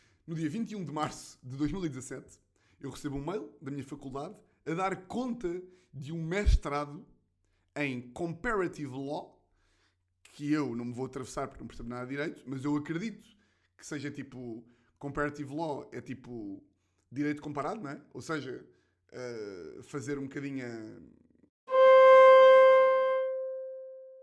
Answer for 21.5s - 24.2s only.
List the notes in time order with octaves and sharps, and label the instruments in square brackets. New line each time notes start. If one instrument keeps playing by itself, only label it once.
[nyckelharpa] C5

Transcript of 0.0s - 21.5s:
no dia 21 de março de 2017 eu recebo um mail da minha faculdade a dar conta de um mestrado em Comparative Law, que eu não me vou atravessar porque não percebo nada de direito, mas eu acredito que seja tipo. Comparative Law é tipo direito comparado, não é? Ou seja, uh, fazer um bocadinho.